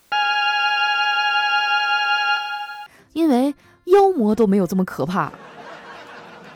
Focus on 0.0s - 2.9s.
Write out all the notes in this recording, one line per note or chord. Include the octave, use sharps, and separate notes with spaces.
G#5 F6